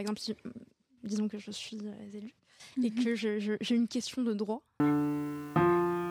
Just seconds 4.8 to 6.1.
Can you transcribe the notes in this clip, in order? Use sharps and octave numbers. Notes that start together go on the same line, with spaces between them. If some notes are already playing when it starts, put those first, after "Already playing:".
Already playing: D3
F3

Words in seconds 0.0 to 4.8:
exemple, si, disons que je suis élue et mhm. que j'ai une question de droit?